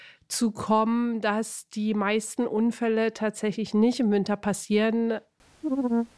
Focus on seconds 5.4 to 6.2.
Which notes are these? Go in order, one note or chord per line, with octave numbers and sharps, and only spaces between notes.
D#4
C4
C#4
B3
A#3